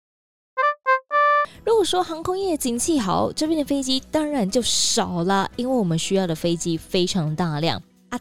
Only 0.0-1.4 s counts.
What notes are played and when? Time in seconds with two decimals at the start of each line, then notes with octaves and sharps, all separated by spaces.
0.58 C5
0.62 D5
0.87 C5
1.12 D5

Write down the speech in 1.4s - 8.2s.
如果说航空业景气好，这边的飞机当然就少了，因为我们需要的飞机非常大量啊。